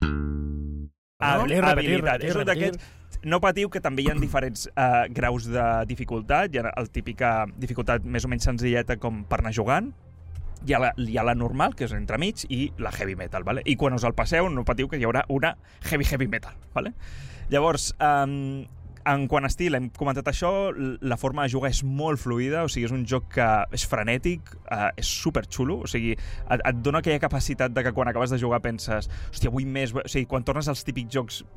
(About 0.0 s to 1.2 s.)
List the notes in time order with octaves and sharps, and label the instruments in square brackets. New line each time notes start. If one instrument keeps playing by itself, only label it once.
[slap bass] D2